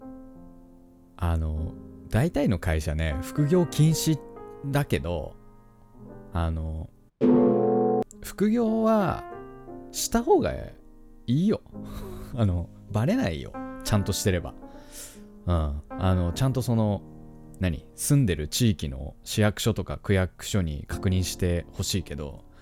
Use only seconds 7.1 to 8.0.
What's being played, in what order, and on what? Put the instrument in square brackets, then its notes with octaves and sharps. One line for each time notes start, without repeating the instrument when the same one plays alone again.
[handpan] G#3 B3 F4 A4 C#5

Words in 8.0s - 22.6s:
副業はした方がいいよ。あのバレないよ。ちゃんとしてれば。うん。あのちゃんとその何？住んでる地域の市役所とか区役所に確認してほしいけど